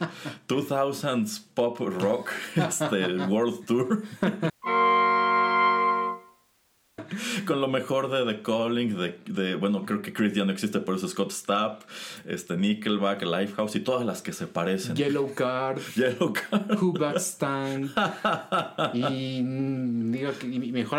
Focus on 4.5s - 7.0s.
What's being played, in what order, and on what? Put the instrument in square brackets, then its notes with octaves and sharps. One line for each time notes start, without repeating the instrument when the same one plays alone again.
[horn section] F#3 A#3 A#4 C6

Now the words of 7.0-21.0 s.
con lo mejor de The Calling, de, de- bueno, creo que Creed ya no existe, pero es Scott Stapp, este, Nickelback, Lifehouse y todas las que se parecen. Yellow Card, Yellow Card. Who Back Stand. y mm, digo que y mejor